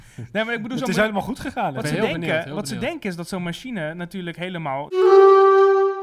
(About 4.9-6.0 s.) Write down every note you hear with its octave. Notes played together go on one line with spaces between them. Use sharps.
F#4
A4
G4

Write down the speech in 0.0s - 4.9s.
nee, maar ik bedoel... Het is helemaal goed gegaan. Wat, ze denken, benieuwd, wat ze denken is dat zo'n machine natuurlijk helemaal...